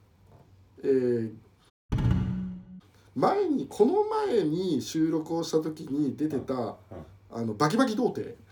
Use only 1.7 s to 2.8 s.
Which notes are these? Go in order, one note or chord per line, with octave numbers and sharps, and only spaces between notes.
B2
C3
F2
F#3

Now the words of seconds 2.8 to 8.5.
前にこの前に収録をした時に出てたあのバキバキ童貞。